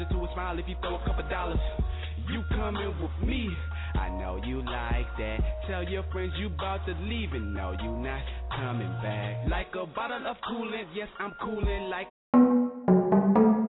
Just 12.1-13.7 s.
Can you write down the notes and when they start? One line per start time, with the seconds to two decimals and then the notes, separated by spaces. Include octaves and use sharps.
12.34 B3
12.88 F#3
13.12 G3
13.36 A3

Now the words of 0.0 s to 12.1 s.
into a smile if you throw a couple dollars. You coming with me? I know you like that. Tell your friends you bout to leave and no, you not coming back. Like a bottle of coolant, yes, I'm cooling like